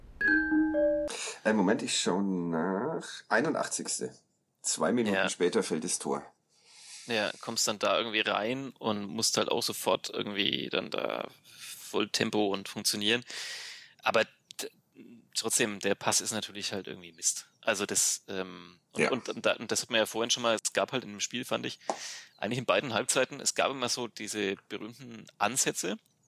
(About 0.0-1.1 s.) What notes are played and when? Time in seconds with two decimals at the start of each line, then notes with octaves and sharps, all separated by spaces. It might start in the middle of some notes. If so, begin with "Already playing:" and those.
0.21 G#6
0.28 D#4 G6
0.51 D#4
0.74 D5